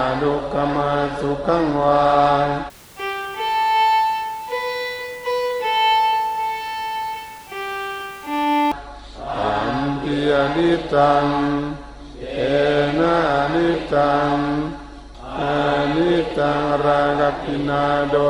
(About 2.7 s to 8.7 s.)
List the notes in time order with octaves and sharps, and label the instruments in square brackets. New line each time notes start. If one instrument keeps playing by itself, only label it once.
[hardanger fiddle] G4
A4
B4
B4
A4
A4
G4
D4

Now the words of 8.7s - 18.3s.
อัมปิอนิตังเอนะอนิตังอาทิตตังราคัคคินาโท